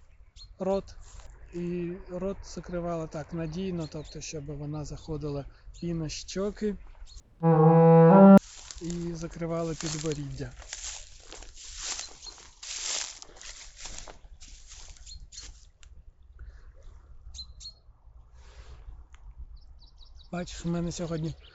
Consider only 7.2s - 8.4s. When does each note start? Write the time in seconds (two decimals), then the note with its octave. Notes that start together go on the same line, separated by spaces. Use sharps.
7.43 E3
7.54 D#3
7.65 E3
8.11 G3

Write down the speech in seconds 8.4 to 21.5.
і закривала підборіддя. Бачиш, у мене сьогодні